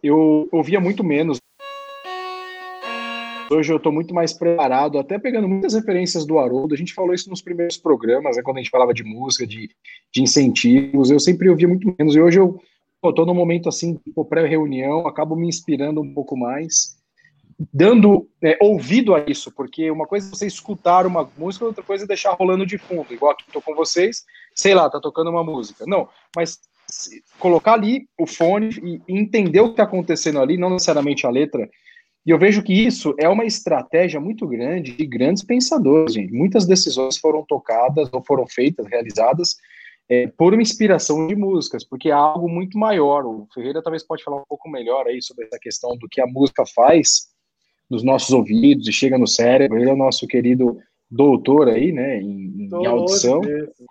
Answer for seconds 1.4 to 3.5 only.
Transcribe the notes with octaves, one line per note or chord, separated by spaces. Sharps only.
C#5
F#4
A#3 C#5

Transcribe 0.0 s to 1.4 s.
eu ouvia muito menos.